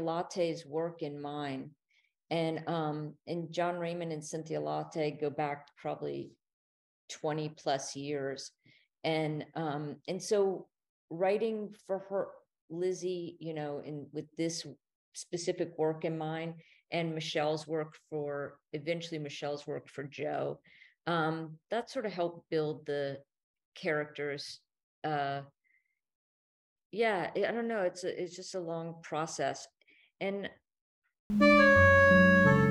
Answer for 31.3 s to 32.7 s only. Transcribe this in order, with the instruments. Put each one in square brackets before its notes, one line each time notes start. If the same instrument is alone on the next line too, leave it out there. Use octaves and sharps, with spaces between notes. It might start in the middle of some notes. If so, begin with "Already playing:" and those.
Already playing: [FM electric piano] G#3
[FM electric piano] D4 [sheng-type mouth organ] D5
[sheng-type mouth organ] C#5
[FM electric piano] F#2
F#3
[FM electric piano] C#3 [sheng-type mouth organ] A4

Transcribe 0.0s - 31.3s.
Lahti's work in mind, and um, and John Raymond and Cynthia Lahti go back probably twenty plus years, and um, and so writing for her Lizzie, you know, in with this specific work in mind and Michelle's work for eventually Michelle's work for Jo. Um, that sort of helped build the characters. Uh, yeah, I don't know. It's a, it's just a long process, and